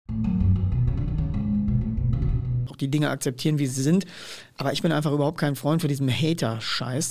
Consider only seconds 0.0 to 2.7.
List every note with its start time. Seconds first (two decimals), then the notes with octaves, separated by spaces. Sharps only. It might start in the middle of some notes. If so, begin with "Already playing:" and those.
0.09 A2
0.24 F#2
0.40 F#2
0.56 E2
0.72 B2
0.87 C#3
0.97 D3
1.08 D3
1.18 C#3
1.34 G#2
1.54 C#3
1.68 B2
1.81 A2
1.97 B2
2.13 C#3
2.22 B2
2.29 C#3
2.45 B2